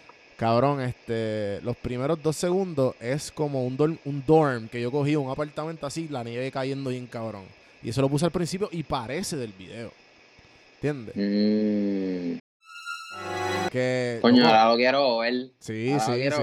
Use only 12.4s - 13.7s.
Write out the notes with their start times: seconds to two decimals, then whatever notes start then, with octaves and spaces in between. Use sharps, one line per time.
12.60 E6 F6
13.10 G2 F3 F#4 G#5 B6